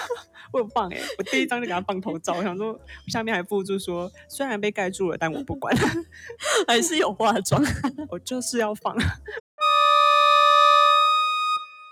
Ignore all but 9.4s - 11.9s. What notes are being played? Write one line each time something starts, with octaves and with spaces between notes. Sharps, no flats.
D5 D#6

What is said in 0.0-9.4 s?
我有放哎，我第一张就给他放头照，我想说下面还附注说，虽然被盖住了，但我不管，还是有化妆，我就是要放。